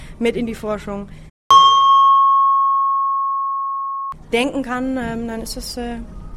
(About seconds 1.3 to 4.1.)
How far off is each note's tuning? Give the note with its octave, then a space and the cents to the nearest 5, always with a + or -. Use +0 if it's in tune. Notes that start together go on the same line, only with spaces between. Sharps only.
C#6 -25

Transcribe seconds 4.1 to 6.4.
denken kann, ähm, dann ist das, äh,